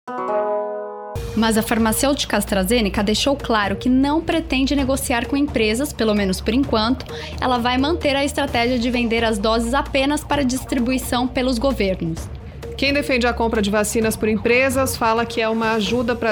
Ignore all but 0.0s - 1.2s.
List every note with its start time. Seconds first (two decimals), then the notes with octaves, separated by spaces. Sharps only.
0.07 B3
0.18 F#3
0.28 G#3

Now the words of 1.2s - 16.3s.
Mas a farmacêutica AstraZeneca deixou claro que não pretende negociar com empresas, pelo menos por enquanto. Ela vai manter a estratégia de vender as doses apenas para distribuição pelos governos. Quem defende a compra de vacinas por empresas fala que é uma ajuda para